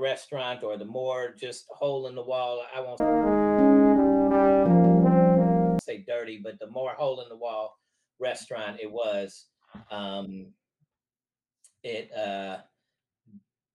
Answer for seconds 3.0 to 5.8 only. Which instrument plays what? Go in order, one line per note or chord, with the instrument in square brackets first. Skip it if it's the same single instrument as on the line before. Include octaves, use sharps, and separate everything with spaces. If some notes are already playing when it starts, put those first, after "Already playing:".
Already playing: [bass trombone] A#3 [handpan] D#4
[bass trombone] G#3
[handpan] C#4
[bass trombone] G3
G3
[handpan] F3 [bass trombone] A#3
[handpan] G3
[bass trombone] C4
A#3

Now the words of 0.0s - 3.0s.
restaurant or the more just hole in the wall, I won't